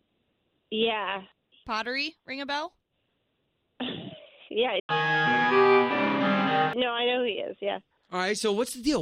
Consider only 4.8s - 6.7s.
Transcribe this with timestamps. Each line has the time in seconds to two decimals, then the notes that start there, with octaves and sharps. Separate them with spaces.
4.90 D#3 G#5
5.27 B2
5.51 G4
5.91 G#2 C#3 D5
6.20 G3 C4 G#4
6.47 D#3 C4